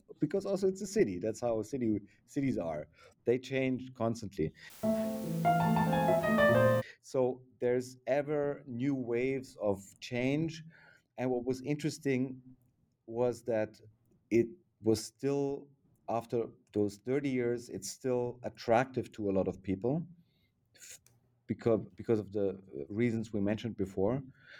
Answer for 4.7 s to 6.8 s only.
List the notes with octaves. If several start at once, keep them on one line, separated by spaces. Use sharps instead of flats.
A3 E5
C4
E3
E3 F5
A5
A3
A5
C4
G#5
F3 E5
D#5
A3
D5
A#2
C5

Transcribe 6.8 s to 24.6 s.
So there's ever new waves of change. And what was interesting was that it was still after those 30 years, it's still attractive to a lot of people because because of the reasons we mentioned before,